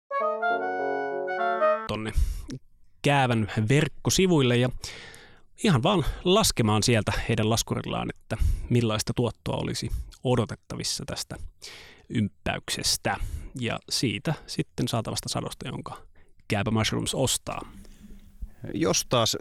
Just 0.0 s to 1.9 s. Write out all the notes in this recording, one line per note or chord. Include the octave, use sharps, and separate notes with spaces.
C#5
A3 D#5
F5
F#2
F#5
C#3
F#3
F#5
A3 F5
D#5